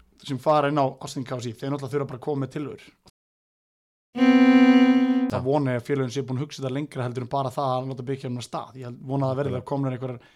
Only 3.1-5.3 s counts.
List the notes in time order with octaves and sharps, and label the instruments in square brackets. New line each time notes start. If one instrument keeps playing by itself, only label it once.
[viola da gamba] B3 C4